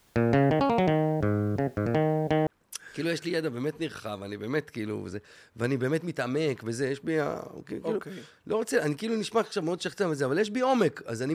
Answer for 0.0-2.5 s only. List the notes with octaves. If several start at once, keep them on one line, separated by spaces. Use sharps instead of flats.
A#2
C#3
D#3
C#4
A#3
F#3
D#3
G#2
C#3
G#2
A#2
D#3
D#3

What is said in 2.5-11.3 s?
כאילו, יש לי ידע באמת נרחב, אני באמת כאילו, וזה, ואני באמת מתעמק, וזה, יש בי, ה- כאילו, אוקיי. לא רוצה, אני כאילו נשמע עכשיו מאוד שחצן וזה, אבל יש בי עומק, אז אני